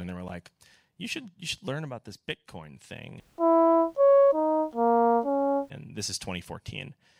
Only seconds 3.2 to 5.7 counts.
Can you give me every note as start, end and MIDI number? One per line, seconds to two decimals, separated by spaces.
3.40 3.86 64
3.99 4.32 73
4.34 4.65 63
4.75 5.20 58
5.25 5.60 61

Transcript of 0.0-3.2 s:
And they were like you should you should learn about this Bitcoin thing.